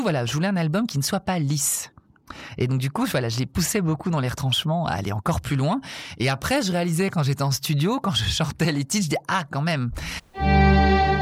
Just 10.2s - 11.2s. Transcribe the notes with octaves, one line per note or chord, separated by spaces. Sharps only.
D2 D3 G3 G4